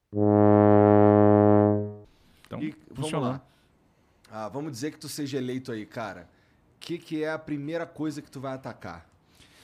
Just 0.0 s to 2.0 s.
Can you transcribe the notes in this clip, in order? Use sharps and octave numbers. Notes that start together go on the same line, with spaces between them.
G#2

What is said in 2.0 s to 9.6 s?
Então, E vamos lá. Ah, vamos dizer que tu seja eleito aí, cara. O que, que é a primeira coisa que tu vai atacar?